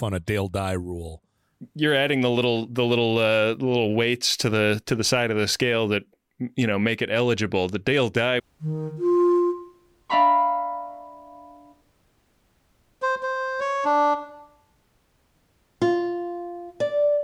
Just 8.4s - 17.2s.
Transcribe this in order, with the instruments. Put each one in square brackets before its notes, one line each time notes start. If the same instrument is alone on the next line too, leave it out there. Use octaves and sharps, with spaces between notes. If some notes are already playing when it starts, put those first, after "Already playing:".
[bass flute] D#3
F4
[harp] D4 E5 F5 A#5 B5 C#6
[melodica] C5
C5
C#5
D4
[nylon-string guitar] F4
D5